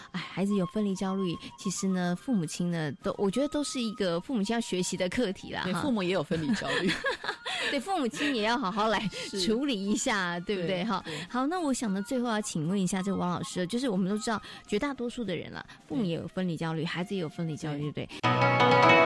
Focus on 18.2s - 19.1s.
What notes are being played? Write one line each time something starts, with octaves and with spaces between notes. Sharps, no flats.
B2 F#3 B3
C#4
B3
C#4
B3 E4
F#4